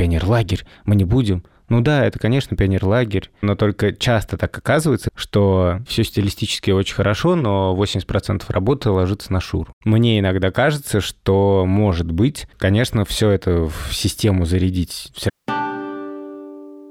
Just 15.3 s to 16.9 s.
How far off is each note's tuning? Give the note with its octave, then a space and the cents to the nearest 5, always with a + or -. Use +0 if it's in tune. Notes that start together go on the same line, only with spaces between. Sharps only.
D4 +0 G4 +0